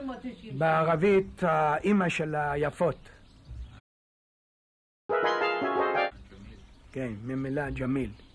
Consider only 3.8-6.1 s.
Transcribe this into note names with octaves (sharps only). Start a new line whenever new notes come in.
G#4 A#4 B4 E5
F4 A#4 D#5 G#5 B5 C6
G#4 F5 A5
C#4 F#4 E5 G#5
F#4 G#4 A4 C5 D#5
D5 D#5 F5 G5 G#5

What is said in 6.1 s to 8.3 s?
כן, ממילה ג'מיל.